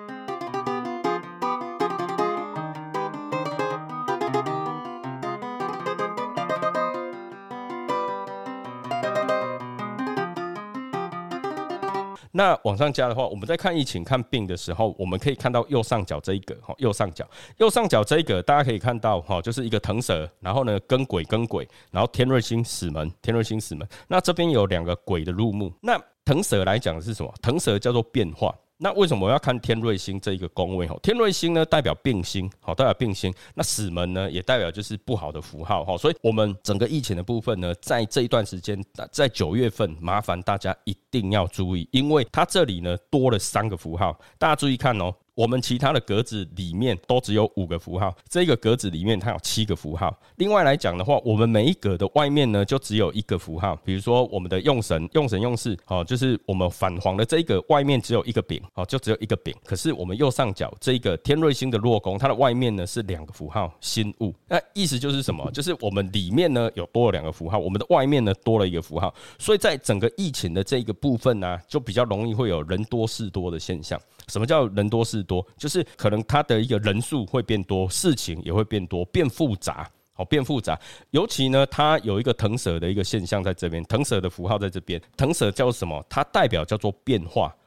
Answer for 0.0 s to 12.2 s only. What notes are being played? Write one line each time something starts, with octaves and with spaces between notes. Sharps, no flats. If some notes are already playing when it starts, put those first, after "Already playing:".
Already playing: G#3
C4
F4 G4
F4
B2
G4
B3 G4
F4
F3 F4 G#4
F3
B3 G4 B4
F4
F3 F4 G#4
G4
F3 F4
G4
G#3 F4 G#4
D4
D#3
D#3
G#3 G4 B4
D4
D#3 C5
D5
D#3
G#4 C5
D#3
B3
F4 G4 B4
F4 G#4
C3
F4 G#4
D#3 G4
B3
F4
C3
G#3 F4
B3
F3 G4
G#4
G4
F3
G#4 C5
G#3 G#4 C5
B3 B4 D5
F3 D5 F5
C5 D#5
F3
C5 D#5
B3 C5 D#5
F4
G3
G3
B3
F4
G3 B4 D5
G3
G3
C4
B2
B2
F5
G3 C5 D#5
C5 D#5
C4
C5 D#5
B2
B2
G#3
C4
G#4
F3 G4
F3 F4
G#3
C4
F3 G4
F3
C4 F4
G4
D#4
G4
G3 F4
G4
G3
G4